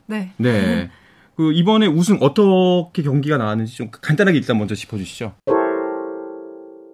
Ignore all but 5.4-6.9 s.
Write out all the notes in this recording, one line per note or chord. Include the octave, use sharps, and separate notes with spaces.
E4 G4 A4 A#4 C5 C#5